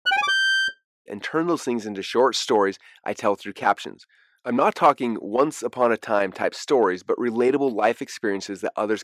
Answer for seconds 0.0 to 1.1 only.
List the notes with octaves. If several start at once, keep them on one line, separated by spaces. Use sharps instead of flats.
F#6
G5
G#5
D6
G6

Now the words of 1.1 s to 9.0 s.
and turn those things into short stories I tell through captions. I'm not talking once upon a time type stories, but relatable life experiences that others